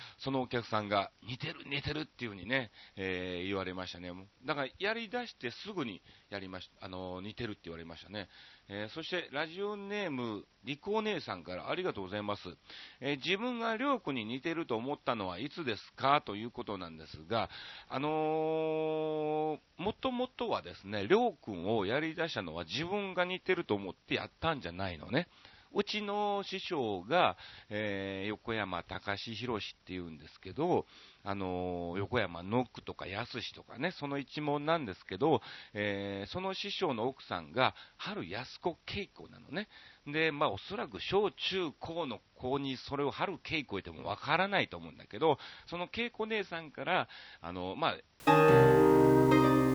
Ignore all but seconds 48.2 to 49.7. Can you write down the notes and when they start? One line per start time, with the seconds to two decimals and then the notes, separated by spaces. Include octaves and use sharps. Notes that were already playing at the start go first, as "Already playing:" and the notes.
48.27 D#3 C#5 D#5 G#5 A5
48.48 C2
48.77 D#4
49.31 C5 D#5
49.44 D5